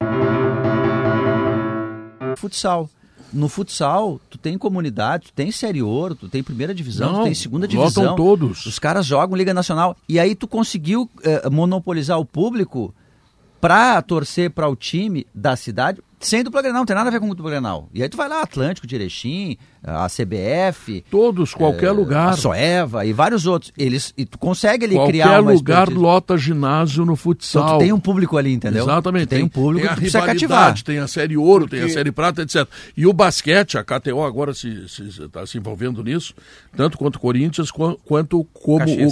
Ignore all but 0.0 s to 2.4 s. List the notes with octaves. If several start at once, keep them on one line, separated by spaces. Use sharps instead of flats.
A2
C3
A2
C3
A2
C3
A2
C3
A2
C3
A2
C3
A2
C3
A2
C3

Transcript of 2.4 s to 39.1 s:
futsal. No futsal, tu tem comunidade, tu tem Série Ouro, tu tem primeira divisão, Não, tu tem segunda divisão. todos. Os caras jogam Liga Nacional. E aí tu conseguiu eh, monopolizar o público para torcer para o time da cidade sem dupla Grenal, não tem nada a ver com dupla Grenal. E aí tu vai lá, Atlântico, de Erechim, a CBF... Todos, qualquer é, lugar. A Soeva e vários outros. Eles, e tu consegue ali qualquer criar Qualquer lugar lota ginásio no futsal. Então tu tem um público ali, entendeu? Exatamente. Tu tem um público tem que precisa cativar. Tem a Série Ouro, Porque... tem a Série Prata, etc. E o basquete, a KTO agora está se, se, tá se envolvendo nisso, tanto quanto o Corinthians, quanto como Caxias.